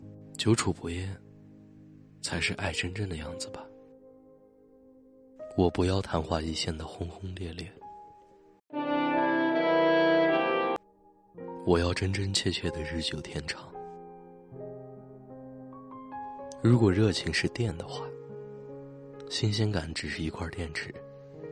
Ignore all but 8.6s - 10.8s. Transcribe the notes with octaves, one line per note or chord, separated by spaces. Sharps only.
E2 C3 E3 D4
E4
G2 D#3 F#3 B3 E4
C3 F3 A#3 G4